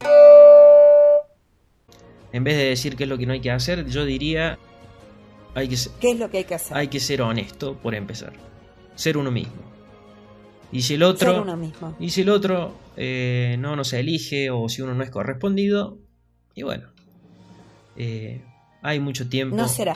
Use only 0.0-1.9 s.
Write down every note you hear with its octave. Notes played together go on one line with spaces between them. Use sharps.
B3 D4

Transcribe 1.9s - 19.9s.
en vez de decir qué es lo que no hay que hacer, yo diría hay que, ¿Qué es lo que hay que hacer? hay que ser honesto por empezar. Ser uno mismo. Y si el otro, ser uno mismo. y si el otro eh, no nos elige o si uno no es correspondido, y bueno, eh, hay mucho tiempo, No será.